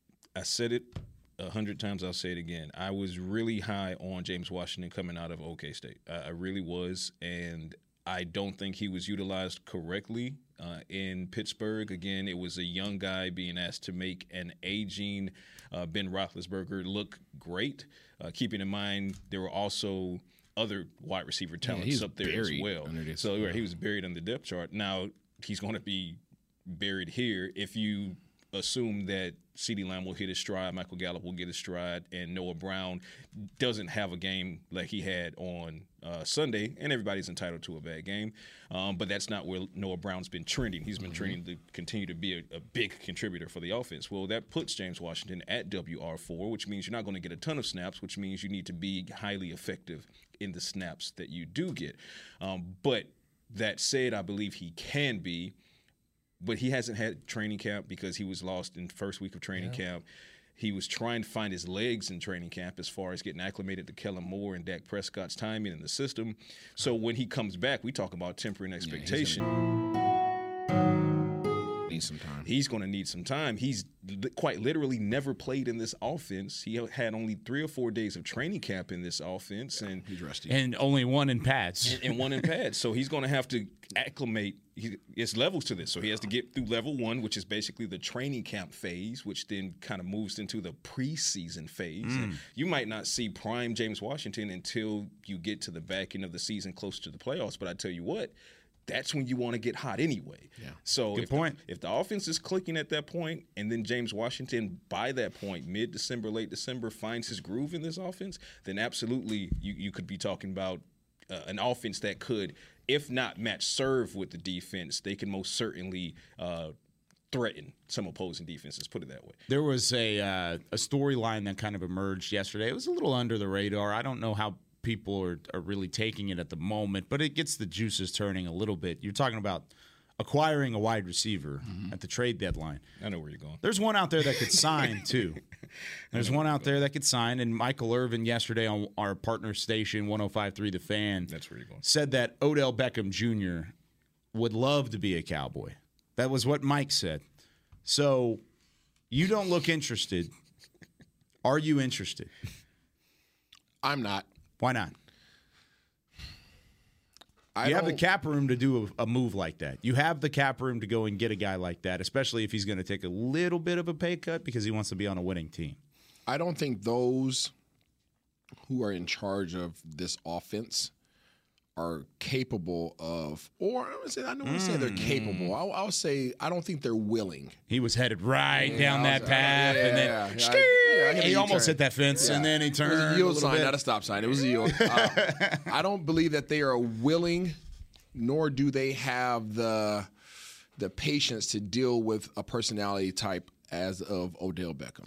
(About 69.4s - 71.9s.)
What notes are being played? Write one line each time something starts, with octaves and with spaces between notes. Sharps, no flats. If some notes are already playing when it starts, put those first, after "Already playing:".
Already playing: A#2 F3 E4
F#4
G#2 D#3 F#3
G#4